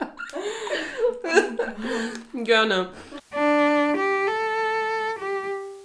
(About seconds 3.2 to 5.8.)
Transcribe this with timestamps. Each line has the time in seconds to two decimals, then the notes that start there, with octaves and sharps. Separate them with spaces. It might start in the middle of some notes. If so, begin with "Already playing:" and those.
3.34 D4
3.96 G4
4.27 A4
5.19 G4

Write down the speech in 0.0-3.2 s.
gerne.